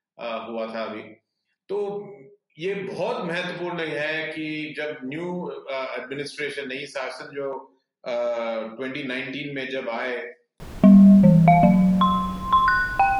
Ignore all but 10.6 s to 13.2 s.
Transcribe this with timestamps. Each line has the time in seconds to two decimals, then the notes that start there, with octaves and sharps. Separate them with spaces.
10.84 G3
11.23 E3
11.48 F5
11.63 F#3
12.01 C6
12.53 C6
12.68 F#6
12.99 G5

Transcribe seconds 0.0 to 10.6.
आ, हुआ था अभी। तो ये बहुत महत्वपूर्ण है कि जब न्यू एडमिनिस्ट्रेशन नई शासन जो आ, 2019 में जब आए